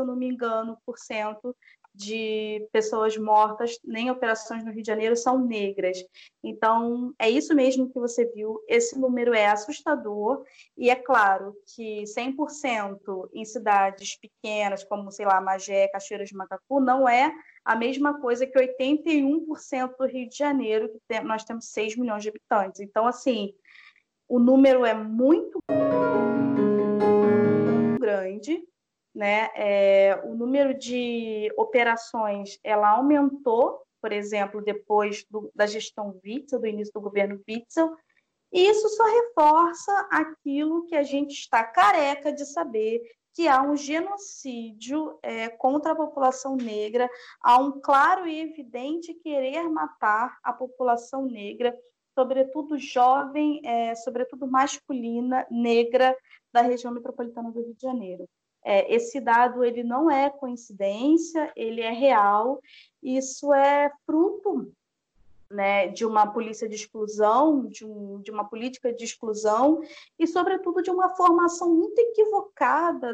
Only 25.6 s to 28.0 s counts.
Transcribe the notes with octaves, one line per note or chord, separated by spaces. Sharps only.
C#3 D#5
C#5
F#3 B4
A#4
A#3 G#4
C#3
G#3
G#3
G#3 G#4
A#2
D#3
A#3